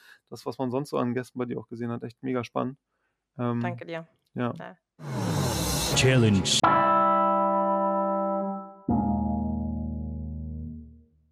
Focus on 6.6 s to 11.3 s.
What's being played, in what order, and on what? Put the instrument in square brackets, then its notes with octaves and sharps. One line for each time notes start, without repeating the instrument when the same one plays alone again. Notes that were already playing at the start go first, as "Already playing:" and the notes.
[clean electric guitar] G3 E4
[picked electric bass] D#2 A#2 G#3 A#3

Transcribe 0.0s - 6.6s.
das, was man sonst so an Gästen bei dir auch gesehen hat, echt mega spannend. Ähm, Danke dir. Ja. ja. Challenge